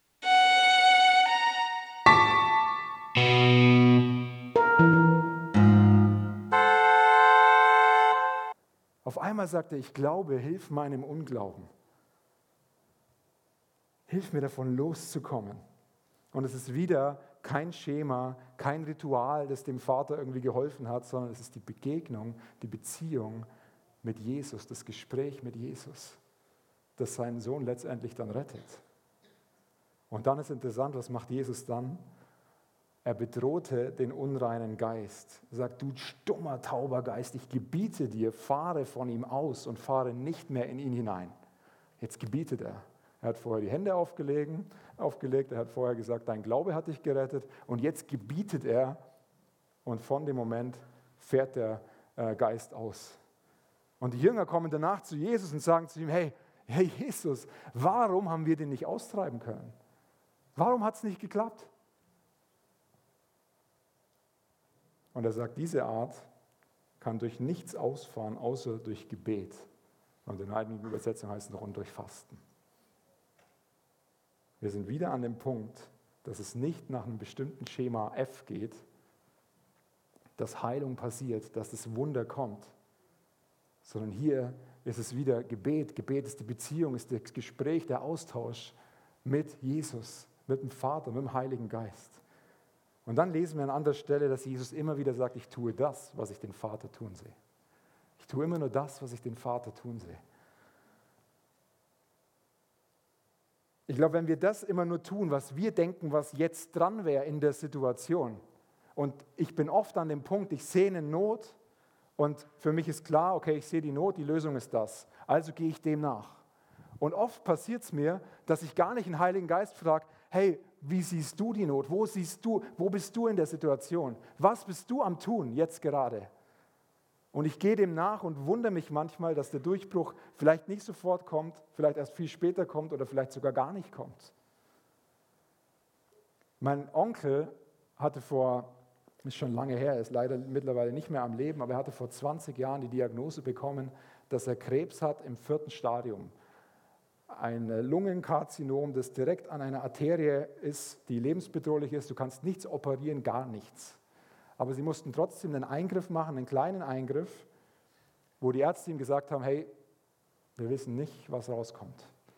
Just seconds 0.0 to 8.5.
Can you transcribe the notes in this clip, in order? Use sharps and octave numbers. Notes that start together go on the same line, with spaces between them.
F#5
A#5
A5 C#6 D6 B6
B2 B3
A#4
E3
E3
G#2 F3
A4 C5 F#5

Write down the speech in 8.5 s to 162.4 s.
Auf einmal sagt er, ich glaube, hilf meinem Unglauben. Hilf mir davon loszukommen. Und es ist wieder kein Schema, kein Ritual, das dem Vater irgendwie geholfen hat, sondern es ist die Begegnung, die Beziehung mit Jesus, das Gespräch mit Jesus, das seinen Sohn letztendlich dann rettet. Und dann ist interessant, was macht Jesus dann? Er bedrohte den unreinen Geist. Er sagt, du stummer, tauber Geist, ich gebiete dir, fahre von ihm aus und fahre nicht mehr in ihn hinein. Jetzt gebietet er. Er hat vorher die Hände aufgelegen, aufgelegt, er hat vorher gesagt, dein Glaube hat dich gerettet und jetzt gebietet er und von dem Moment fährt der äh, Geist aus. Und die Jünger kommen danach zu Jesus und sagen zu ihm, hey, hey Jesus, warum haben wir den nicht austreiben können? Warum hat es nicht geklappt? Und er sagt, diese Art kann durch nichts ausfahren, außer durch Gebet. Und in einigen Übersetzungen heißt es noch und durch Fasten. Wir sind wieder an dem Punkt, dass es nicht nach einem bestimmten Schema F geht, dass Heilung passiert, dass das Wunder kommt, sondern hier ist es wieder Gebet. Gebet ist die Beziehung, ist das Gespräch, der Austausch mit Jesus, mit dem Vater, mit dem Heiligen Geist. Und dann lesen wir an anderer Stelle, dass Jesus immer wieder sagt, ich tue das, was ich den Vater tun sehe. Ich tue immer nur das, was ich den Vater tun sehe. Ich glaube, wenn wir das immer nur tun, was wir denken, was jetzt dran wäre in der Situation, und ich bin oft an dem Punkt, ich sehe eine Not und für mich ist klar, okay, ich sehe die Not, die Lösung ist das, also gehe ich dem nach. Und oft passiert es mir, dass ich gar nicht den Heiligen Geist frage, hey, wie siehst du die Not? Wo siehst du, wo bist du in der Situation? Was bist du am tun jetzt gerade? Und ich gehe dem nach und wundere mich manchmal, dass der Durchbruch vielleicht nicht sofort kommt, vielleicht erst viel später kommt oder vielleicht sogar gar nicht kommt. Mein Onkel hatte vor, ist schon lange her, ist leider mittlerweile nicht mehr am Leben, aber er hatte vor 20 Jahren die Diagnose bekommen, dass er Krebs hat im vierten Stadium. Ein Lungenkarzinom, das direkt an einer Arterie ist, die lebensbedrohlich ist. Du kannst nichts operieren, gar nichts. Aber sie mussten trotzdem einen Eingriff machen, einen kleinen Eingriff, wo die Ärzte ihm gesagt haben, hey, wir wissen nicht, was rauskommt.